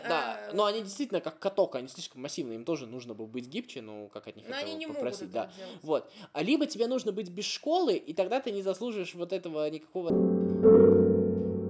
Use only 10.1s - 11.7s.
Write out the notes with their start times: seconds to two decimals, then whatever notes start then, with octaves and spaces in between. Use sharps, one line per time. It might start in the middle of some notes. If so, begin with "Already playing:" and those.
Already playing: G2 F#3 A3 C4 G4
10.63 G2 F#3 A3 C4 A4
10.74 A#4